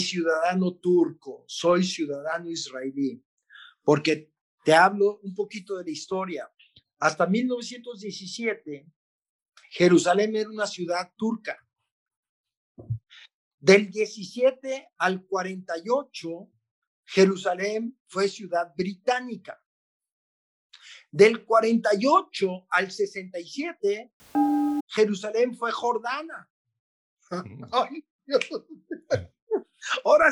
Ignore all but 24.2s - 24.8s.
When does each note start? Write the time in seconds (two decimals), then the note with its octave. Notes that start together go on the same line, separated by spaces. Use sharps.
24.35 D4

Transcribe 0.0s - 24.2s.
ciudadano turco, soy ciudadano israelí. Porque te hablo un poquito de la historia. Hasta 1917, Jerusalén era una ciudad turca. Del 17 al 48, Jerusalén fue ciudad británica. Del 48 al 67,